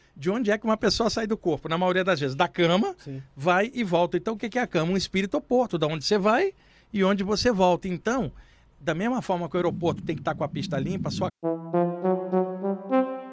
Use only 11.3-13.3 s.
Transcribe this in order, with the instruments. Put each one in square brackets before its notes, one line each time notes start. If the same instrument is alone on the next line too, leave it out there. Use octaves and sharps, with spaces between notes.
[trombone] E3
F3
F#3
F#3
G3
C4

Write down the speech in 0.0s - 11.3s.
De onde é que uma pessoa sai do corpo? Na maioria das vezes, da cama, vai e volta. Então, o que é a cama? Um espírito oporto, da onde você vai e onde você volta. Então, da mesma forma que o aeroporto tem que estar com a pista limpa, a sua